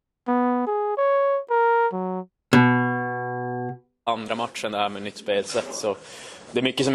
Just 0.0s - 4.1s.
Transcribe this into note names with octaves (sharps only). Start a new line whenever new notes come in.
B3
G#4
C#5
A#4
F#3
B2